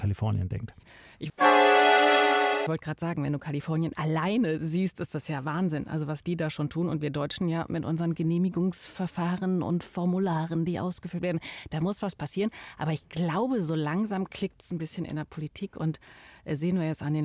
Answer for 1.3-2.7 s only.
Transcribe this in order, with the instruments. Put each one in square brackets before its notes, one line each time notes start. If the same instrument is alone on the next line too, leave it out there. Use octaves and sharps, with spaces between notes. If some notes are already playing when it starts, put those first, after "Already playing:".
[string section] D4 G#4 E5 [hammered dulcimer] A4 C5 C#5 [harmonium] F#5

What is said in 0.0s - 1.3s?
Kalifornien denkt. Ich